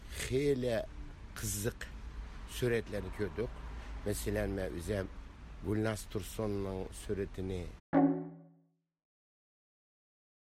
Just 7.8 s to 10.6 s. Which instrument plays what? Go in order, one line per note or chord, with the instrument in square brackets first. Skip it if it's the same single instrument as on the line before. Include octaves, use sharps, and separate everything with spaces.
[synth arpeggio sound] E3 C#4 D4 F#4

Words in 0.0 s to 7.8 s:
Xeyli qiziq suratlarni ko'rdik. Masalan man o'zim gulnaz tursunning suratini